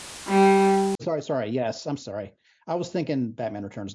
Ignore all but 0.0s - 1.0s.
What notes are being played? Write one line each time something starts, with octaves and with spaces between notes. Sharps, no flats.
G3